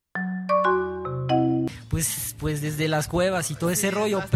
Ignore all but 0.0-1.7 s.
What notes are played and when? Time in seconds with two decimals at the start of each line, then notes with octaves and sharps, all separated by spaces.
0.15 F#3
0.49 D5 C#6 D6
0.64 E2 F#4 C6
1.05 C3
1.29 C4 E4 D#5 F#5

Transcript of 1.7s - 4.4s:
pues pues desde las cuevas y todo ese Sí, rollo, bastante.